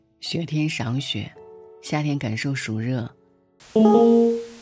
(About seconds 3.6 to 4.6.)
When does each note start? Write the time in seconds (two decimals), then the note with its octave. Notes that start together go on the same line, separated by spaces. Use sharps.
3.76 A3
3.85 G#4
3.94 A#3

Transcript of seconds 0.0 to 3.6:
雪天赏雪，夏天感受暑热，